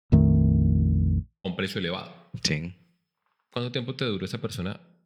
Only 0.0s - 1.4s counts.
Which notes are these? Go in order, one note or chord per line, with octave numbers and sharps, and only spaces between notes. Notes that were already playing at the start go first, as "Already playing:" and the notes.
A#1 F2 D#3 A3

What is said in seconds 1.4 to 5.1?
un precio elevado. Sí. ¿Cuánto tiempo te duró esa persona